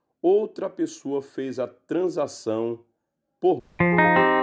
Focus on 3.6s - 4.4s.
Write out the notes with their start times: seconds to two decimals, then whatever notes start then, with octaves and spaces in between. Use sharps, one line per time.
3.80 F3 C5
3.92 G#4
3.98 D#4
4.04 F4
4.16 C4 G4